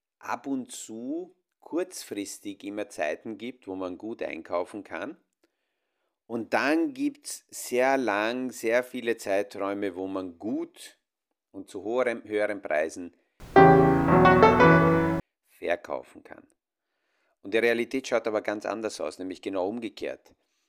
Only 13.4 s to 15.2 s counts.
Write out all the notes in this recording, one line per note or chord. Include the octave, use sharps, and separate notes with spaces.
E2 C#3 E3 G4
E2 B2 F#3
F#4
A4
F#2 E3 B4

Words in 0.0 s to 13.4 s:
ab und zu kurzfristig immer Zeiten gibt, wo man gut einkaufen kann. Und dann gibt es sehr lang, sehr viele Zeiträume, wo man gut und zu höheren, höheren Preisen